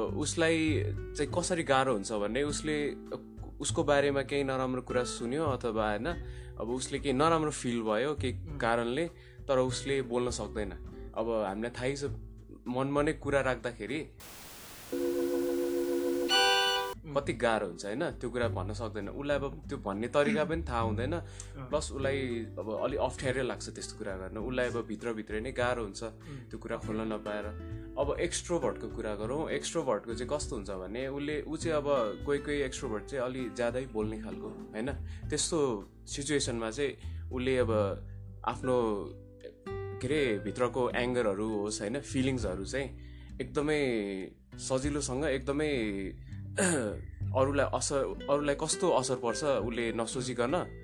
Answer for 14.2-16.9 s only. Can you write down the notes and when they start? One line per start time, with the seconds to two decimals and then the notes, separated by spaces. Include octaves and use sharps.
14.92 C#4 F4 B4
16.29 G4 B4 F#6